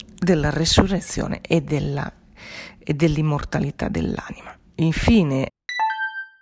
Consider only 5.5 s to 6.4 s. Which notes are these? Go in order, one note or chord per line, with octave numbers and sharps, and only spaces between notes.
B6
A5
G6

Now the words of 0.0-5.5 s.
della, resurrezione e, della, e dell'immortalità dell'anima. Infine